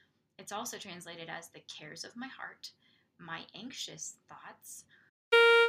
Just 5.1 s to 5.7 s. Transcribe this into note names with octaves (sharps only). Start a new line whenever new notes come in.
A#4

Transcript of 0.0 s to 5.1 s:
It's also translated as the cares of my heart, my anxious thoughts,